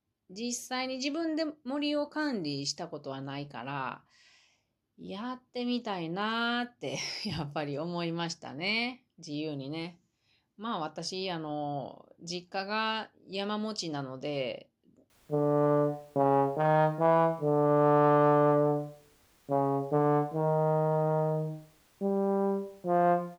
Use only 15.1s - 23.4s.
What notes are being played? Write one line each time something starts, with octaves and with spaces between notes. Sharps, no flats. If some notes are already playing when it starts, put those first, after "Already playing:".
D3
C#3
D#3
E3
D3
C#3
D3
D#3
G3
F3